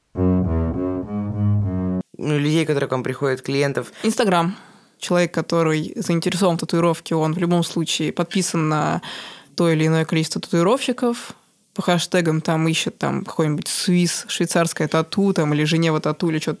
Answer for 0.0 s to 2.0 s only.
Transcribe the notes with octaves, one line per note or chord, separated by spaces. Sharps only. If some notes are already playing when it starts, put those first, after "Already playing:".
F#2
E2
F#2
G#2
G#2
F#2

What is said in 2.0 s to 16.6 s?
ну, людей, которые к вам приходят, клиентов? Инстаграм. Человек, который заинтересован в татуировке, он в любом случае подписан на то или иное количество татуировщиков. По хэштегам там ищет там какой-нибудь Свис, швейцарская тату там, или Женева тату или что-то